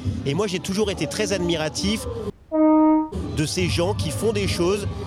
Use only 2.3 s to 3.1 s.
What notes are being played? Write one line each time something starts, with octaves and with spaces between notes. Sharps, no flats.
D#4